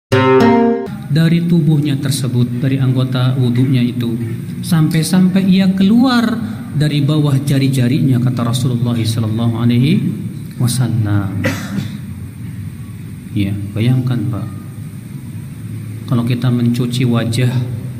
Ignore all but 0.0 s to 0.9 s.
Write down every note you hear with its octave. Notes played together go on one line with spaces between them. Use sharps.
C3
A#3